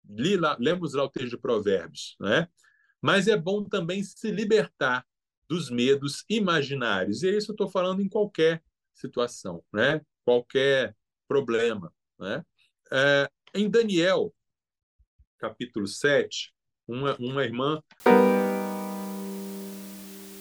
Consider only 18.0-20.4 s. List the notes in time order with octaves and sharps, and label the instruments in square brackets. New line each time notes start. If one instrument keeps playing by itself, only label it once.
[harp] G3 D#4 G4 [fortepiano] B3 A#4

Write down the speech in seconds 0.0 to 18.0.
Lemos lá o texto de Provérbios, né? Mas é bom também se libertar dos medos imaginários. E é isso eu estou falando em qualquer situação, né? qualquer problema. Né? É, em Daniel, capítulo 7, uma, uma irmã